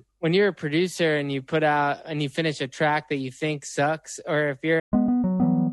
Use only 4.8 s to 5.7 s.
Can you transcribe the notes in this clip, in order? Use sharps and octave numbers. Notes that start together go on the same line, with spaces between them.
G#3 B3
B3
F#3
E3 F#3 G3 B3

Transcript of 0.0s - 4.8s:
when you're a producer and you put out and you finish a track that you think sucks, or if you're